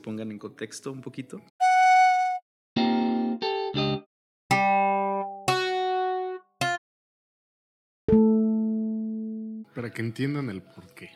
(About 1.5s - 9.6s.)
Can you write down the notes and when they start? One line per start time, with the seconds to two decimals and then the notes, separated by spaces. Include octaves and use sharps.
1.61 F#5
2.76 A#3 C4 D#4 F4 G4
3.42 G4 A4
3.74 C#2 D4 G4 D#5
4.51 G3
5.48 F#4
6.61 F4
8.09 A3 A4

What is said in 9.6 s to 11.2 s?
Para que entiendan el por qué.